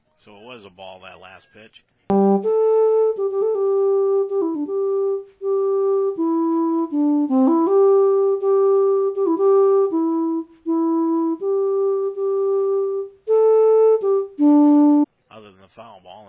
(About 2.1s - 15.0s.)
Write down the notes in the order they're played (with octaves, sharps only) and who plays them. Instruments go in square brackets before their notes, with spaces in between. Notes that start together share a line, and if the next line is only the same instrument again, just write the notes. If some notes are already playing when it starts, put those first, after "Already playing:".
Already playing: [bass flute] G3
A4
G4
G4
A4
G4
G4
E4
D4
G4
G4
E4
D4
C4
E4
G4
G4
G4
E4
G4
E4
E4
G4
G4
A4
G4
D4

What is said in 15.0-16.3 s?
other than the foul ball.